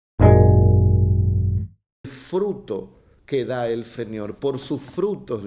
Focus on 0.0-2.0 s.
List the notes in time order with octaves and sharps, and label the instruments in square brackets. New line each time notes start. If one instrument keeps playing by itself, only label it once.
[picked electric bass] G#1 F#2 A#2 G#3